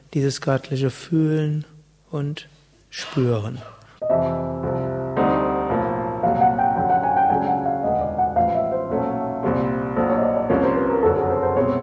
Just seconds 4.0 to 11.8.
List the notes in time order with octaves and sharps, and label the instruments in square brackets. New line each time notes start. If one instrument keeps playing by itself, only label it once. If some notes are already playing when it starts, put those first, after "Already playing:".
[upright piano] D#5
[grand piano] F2 C3 E3 [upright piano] E5
[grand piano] C2 C3 F3
D2 D3 G3 C4 D#4
B1 A2 F3 A#3
[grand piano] C2 A#2 F#3 [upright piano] F5
[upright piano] F#5
G5
[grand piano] F#2 D3 F#3 [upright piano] G5
[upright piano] F#5
G#5
G5
[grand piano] C#2 C#3 F#3 A3 D4 [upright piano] G#5
[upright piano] F#5
F5
[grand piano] E1 D2 D3 [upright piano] D#5
[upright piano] D5
F#5
[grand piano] A1 A2 F3 [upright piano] F5
[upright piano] E5
C5
[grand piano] B1 A#2 F#3 A3 C#4
C2 A#2 G3 C4
[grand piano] A#1 A#2 F#3 A3 D4 [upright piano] C5
[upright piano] C#5
D#5
D5
D5
[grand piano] C2 C3 F3 A#3 C#4 [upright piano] C#5
[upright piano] C5
B4
A#4
[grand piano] F#1 F2 D3 F#3 [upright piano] A4
[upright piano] G#4
C5
C5
[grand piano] C2 B2 G#3 C4 E4 [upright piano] C#5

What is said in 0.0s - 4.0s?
dieses Göttliche fühlen und spüren.